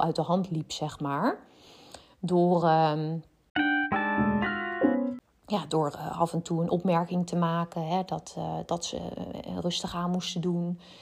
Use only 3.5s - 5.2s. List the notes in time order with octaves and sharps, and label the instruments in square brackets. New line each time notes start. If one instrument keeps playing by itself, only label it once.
[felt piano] D4 [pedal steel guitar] F#5 G5
[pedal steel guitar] G#3 D4 A5 [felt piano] G5 E6
[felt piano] E1 D2
[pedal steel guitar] F4 F#4 F6 [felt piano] B6
[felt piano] B3 C#4 C5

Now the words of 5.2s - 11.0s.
ja, door uh, af en toe een opmerking te maken hè, dat, dat ze rustig aan moesten doen.